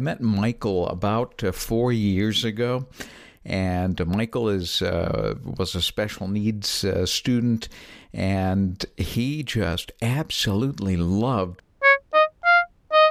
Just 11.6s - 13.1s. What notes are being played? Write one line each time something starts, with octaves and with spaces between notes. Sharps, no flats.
C#5
D#5
F5
D#5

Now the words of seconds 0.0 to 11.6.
met Michael about uh, four years ago. And Michael is uh, was a special needs uh, student, and he just absolutely loved